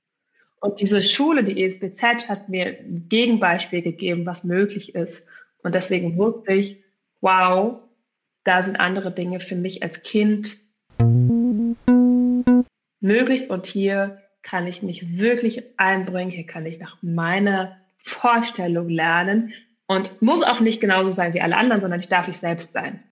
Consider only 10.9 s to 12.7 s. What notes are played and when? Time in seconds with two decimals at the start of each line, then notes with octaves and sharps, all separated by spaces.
11.00 A#2
11.15 B2
11.30 A#3
11.44 B3
11.52 G#3
11.59 A#3
11.88 B3
12.47 B3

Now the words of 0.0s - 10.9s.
Und diese Schule, die ESBZ, hat mir ein Gegenbeispiel gegeben, was möglich ist. Und deswegen wusste ich, wow, da sind andere Dinge für mich als Kind